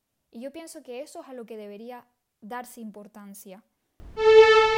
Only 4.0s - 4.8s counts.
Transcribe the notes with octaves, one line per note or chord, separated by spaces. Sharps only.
A4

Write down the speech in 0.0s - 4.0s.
Y yo pienso que eso es a lo que debería darse importancia.